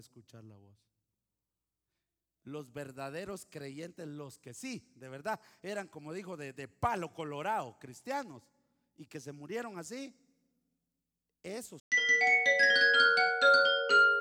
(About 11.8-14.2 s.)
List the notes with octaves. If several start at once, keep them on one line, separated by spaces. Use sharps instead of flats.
B6
A#4
B6
F#5
C#7
C#5 B6
G#6
A#6
A#4
F#6
G#6
A#4 F6
F#6
F#5 F#6
C#5 F6
F#6
A#4
G#4 F6